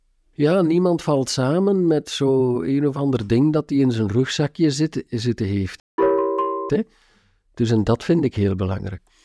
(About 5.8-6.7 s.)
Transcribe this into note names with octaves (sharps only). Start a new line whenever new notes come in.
E4 G4 A#4 C#5 B5
C6
C6